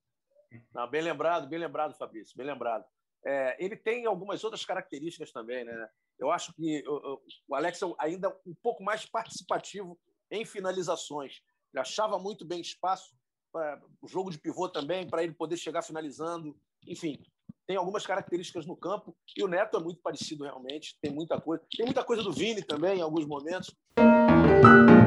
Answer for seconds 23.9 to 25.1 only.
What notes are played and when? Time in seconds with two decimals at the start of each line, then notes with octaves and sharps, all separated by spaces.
23.97 A#3 D#5
24.28 E2
24.44 D3 G4
24.63 A#2 G4 E6 F#6
24.88 F3 G#3